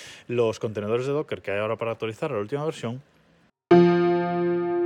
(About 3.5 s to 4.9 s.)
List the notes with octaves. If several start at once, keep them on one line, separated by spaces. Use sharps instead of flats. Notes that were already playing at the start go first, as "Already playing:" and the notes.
F3